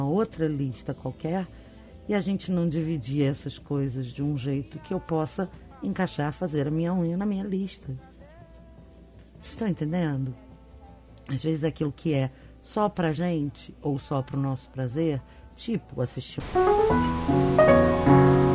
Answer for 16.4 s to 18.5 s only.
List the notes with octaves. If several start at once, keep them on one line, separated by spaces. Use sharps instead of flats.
F#4
G#4
A4
E2 B4
C#3 F#3 C#4
D#5
E2 C#5
C#3 F#3 C#4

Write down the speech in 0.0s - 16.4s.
outra lista qualquer, e a gente não dividir essas coisas de um jeito que eu possa encaixar, fazer a minha unha na minha lista. Estão entendendo? Às vezes aquilo que é só pra gente ou só pro nosso prazer, tipo assistir